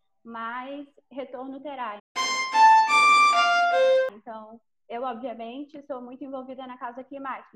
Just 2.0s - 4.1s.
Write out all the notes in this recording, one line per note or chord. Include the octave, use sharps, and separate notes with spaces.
C6
A5
D6
F5
C5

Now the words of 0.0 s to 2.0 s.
mais retorno terá.